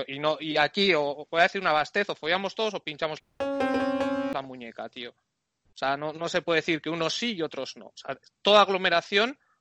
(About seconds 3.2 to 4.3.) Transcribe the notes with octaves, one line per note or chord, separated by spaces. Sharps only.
C#4
C4
C4
C#4
C#4